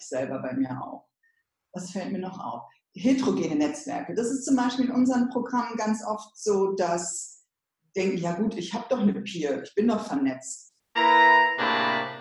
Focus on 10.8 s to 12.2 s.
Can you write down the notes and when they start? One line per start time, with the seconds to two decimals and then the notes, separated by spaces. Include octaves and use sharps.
10.96 A#3 E4 B4 A#5
11.58 A2 C3 A#3 D4 G#4 B5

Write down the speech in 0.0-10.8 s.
ich selber bei mir auch. Was fällt mir noch auf? Heterogene Netzwerke. Das ist zum Beispiel in unseren Programmen ganz oft so, dass denken, ja gut, ich habe doch eine Peer, ich bin doch vernetzt.